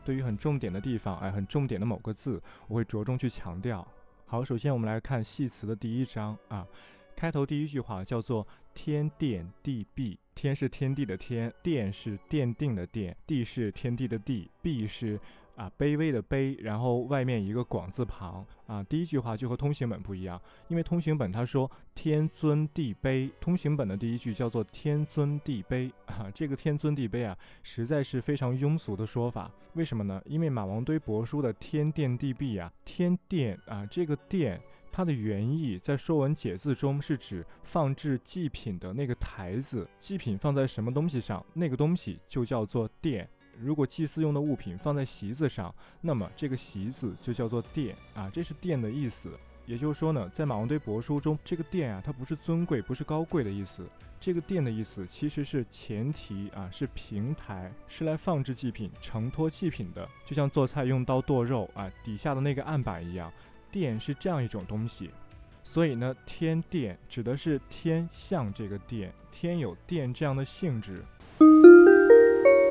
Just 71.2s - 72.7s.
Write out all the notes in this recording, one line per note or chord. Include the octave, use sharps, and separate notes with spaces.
D#4
F4
G4
A#4
C#5